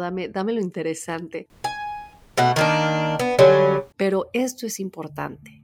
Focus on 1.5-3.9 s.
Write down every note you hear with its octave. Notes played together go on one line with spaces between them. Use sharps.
G#5
B2 A3 F#5
D#3 A#3 D4
B3
D3 F#3 G3 C#4